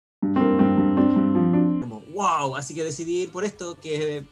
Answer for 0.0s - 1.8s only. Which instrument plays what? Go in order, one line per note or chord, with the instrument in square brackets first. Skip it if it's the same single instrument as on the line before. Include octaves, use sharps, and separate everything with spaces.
[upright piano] G2
[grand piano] C4
[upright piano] G2 [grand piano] A#3
[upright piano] G2 [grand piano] C4
[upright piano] G2
[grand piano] C4 [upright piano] D4
[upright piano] G2
F3
D4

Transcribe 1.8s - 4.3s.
como wow, así que decidí ir por esto que